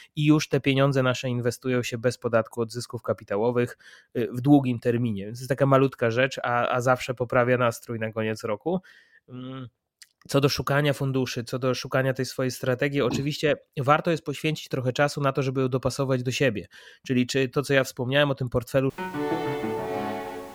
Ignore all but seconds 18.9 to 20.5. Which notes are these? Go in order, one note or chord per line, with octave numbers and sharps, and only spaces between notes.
F#3
D3 D4 F#4 A4
E3
C#3
A2
F#2 A3 C#4 F#4
G#2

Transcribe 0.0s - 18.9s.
i już te pieniądze nasze inwestują się bez podatku od zysków kapitałowych y, w długim terminie. Więc to jest taka malutka rzecz, a, a zawsze poprawia nastrój na koniec roku. Co do szukania funduszy, co do szukania tej swojej strategii, oczywiście warto jest poświęcić trochę czasu na to, żeby ją dopasować do siebie. Czyli czy to, co ja wspomniałem o tym portfelu